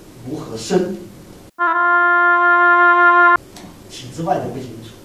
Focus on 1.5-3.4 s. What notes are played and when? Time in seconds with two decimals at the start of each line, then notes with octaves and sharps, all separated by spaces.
1.60 F4
1.67 E4
1.74 F4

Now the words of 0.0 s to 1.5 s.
如何深？